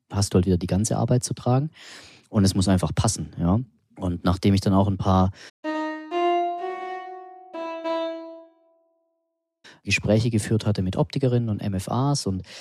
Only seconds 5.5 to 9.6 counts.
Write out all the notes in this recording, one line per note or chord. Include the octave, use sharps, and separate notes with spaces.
D#4
F4
F#4
E4
E4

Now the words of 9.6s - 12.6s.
Gespräche geführt hatte mit Optikerinnen und MFAs und